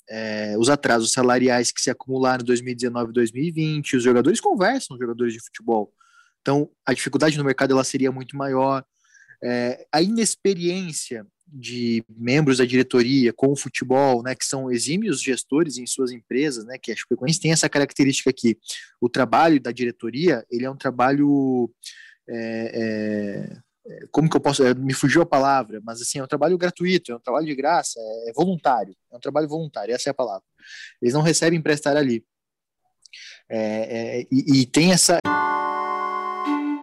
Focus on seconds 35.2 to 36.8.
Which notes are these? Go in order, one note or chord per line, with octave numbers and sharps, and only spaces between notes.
G#3 D4 F#4 C6
D4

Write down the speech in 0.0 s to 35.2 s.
é, os atrasos salariais que se acumularam em 2019 e 2020, os jogadores conversam, os jogadores de futebol, então a dificuldade no mercado ela seria muito maior, é, a inexperiência de membros da diretoria com o futebol, né, que são exímios gestores em suas empresas, né, que a Chapecoense tem essa característica aqui. O trabalho da diretoria, ele é um trabalho, é, é, como que eu posso, é, me fugiu a palavra, mas assim, é um trabalho gratuito, é um trabalho de graça, é voluntário, é um trabalho voluntário, essa é a palavra. Eles não recebem para estar ali. É, é, e, e, tem essa,